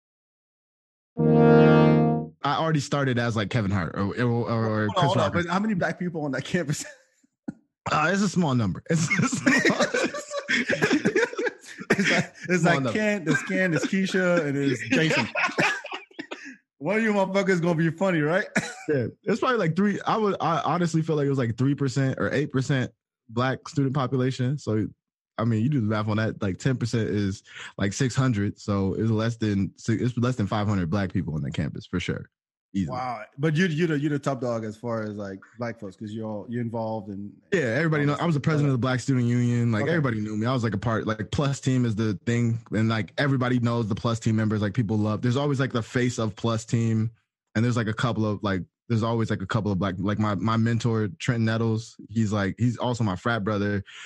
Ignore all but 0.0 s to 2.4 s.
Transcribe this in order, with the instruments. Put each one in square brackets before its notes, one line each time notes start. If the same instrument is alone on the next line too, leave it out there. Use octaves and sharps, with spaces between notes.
[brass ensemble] F2 D#3 F3 A#3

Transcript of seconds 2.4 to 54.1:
I already started as like Kevin Hart or or, or Hold Chris on, Rock. but how many black people on that campus? Uh, it's a small number. It's, small- it's like, it's Small like number. Ken, there's Ken, there's Keisha, and there's Jason. One of you motherfuckers gonna be funny, right? yeah, it's probably like three. I would. I honestly feel like it was like three percent or eight percent black student population. So, I mean, you do the math on that. Like ten percent is like six hundred. So it's less than it's less than five hundred black people on that campus for sure. Easily. Wow, but you you the you the top dog as far as like black folks because you're all you're involved in. Yeah, everybody know. I was the president of the Black Student Union. Like Okay. everybody knew me. I was like a part. Like Plus Team is the thing, and like everybody knows the Plus Team members. Like people love. There's always like the face of Plus Team, and there's like a couple of like. There's always like a couple of black. Like my my mentor Trent Nettles. He's like he's also my frat brother.